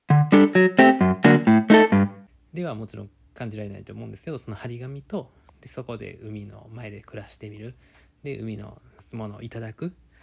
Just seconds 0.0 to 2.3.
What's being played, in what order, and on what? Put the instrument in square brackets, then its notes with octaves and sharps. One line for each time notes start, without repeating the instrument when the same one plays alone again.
[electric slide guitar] D3
G3 D4 A4
F#3
A3 C4 G4
F#2
D3 F#3 A#3 D4
A2
A3 D#4 A4
G2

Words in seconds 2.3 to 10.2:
ではもちろん感じられないと思うんですけどその張り紙とでそこで海の前で暮らしてみる。で海のものをいただく。